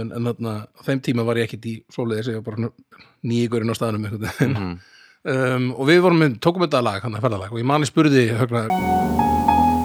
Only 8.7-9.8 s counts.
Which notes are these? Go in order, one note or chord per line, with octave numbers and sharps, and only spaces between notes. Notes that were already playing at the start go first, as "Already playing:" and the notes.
Already playing: F#3 F#5
E1
D#2
E1 G#5
E1
G#5
E2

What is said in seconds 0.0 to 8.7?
en, en þarna, þeim tíma var ég ekkit í svoleiðis ég var bara nýgurinn á staðnum einhvern veginn Mhm. um, og við vorum tókum þetta lag, hann að ferðalag og ég mani spurði högna